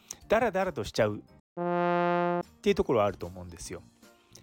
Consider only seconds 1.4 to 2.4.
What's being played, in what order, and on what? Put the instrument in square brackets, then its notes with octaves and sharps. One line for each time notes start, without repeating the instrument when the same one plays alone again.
[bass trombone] F3